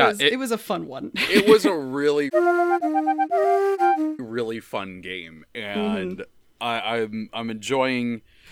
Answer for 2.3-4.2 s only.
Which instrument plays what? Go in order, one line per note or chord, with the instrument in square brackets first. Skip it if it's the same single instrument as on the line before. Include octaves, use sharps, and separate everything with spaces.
[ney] F4 [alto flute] D#5
[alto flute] F5
F5
G5
[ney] D#4 [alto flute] F5
[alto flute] G5
G5
G5
[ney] G4 [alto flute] F5
[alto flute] D#5
F5
[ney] F4 [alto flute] G5
[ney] D#4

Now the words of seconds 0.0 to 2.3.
Yeah, was it- it was a fun one. it was a really